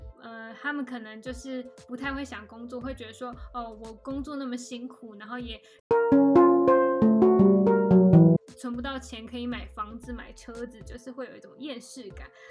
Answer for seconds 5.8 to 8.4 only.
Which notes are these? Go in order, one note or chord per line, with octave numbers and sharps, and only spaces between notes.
A#4
C#4
F4
C5
A3
F#4
G3
A#4
F#3
E3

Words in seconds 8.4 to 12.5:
存不到钱可以买房子、买车子，就是会有一种厌世感。